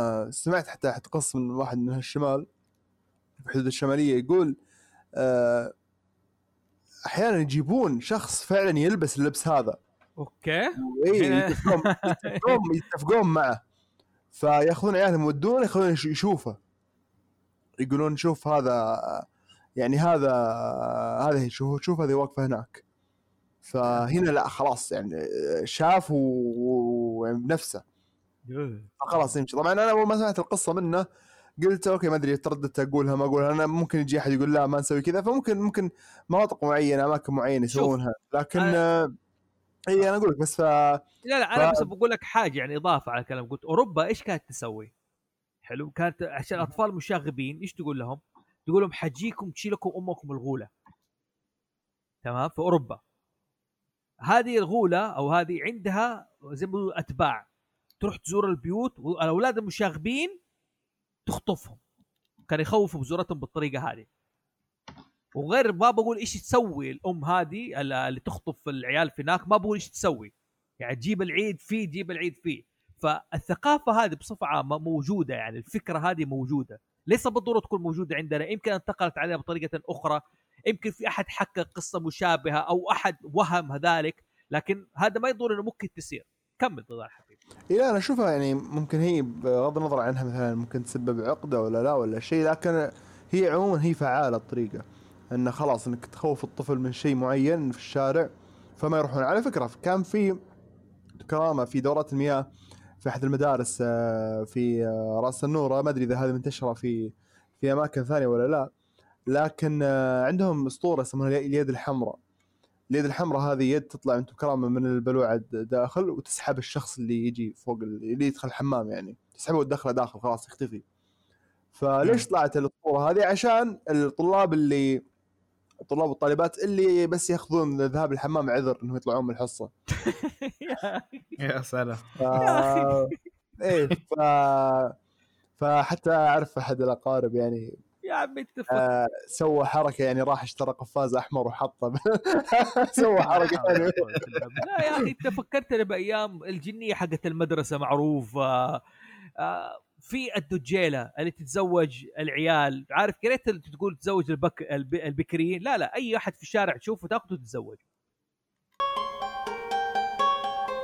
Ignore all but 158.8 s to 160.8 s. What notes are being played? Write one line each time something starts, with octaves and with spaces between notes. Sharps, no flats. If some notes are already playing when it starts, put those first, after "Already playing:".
Already playing: C#5
C6
G5
A#4
G5
G5
C#5
G5
C5